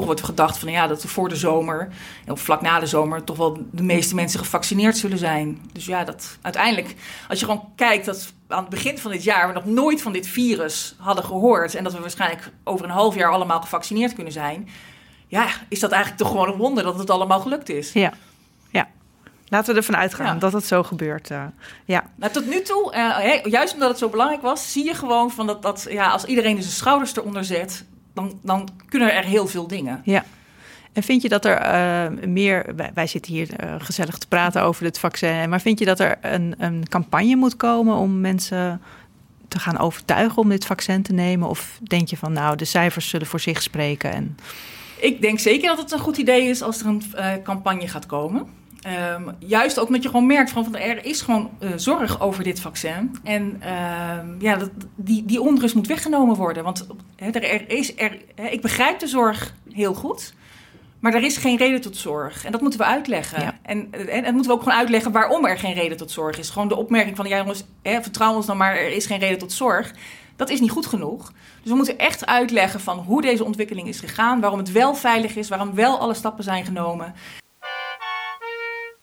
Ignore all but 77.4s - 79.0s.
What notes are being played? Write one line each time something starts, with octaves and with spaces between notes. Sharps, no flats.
B4 C5 D5 F#5 G5 C6
A#4 F#5 A5 C#6
A#4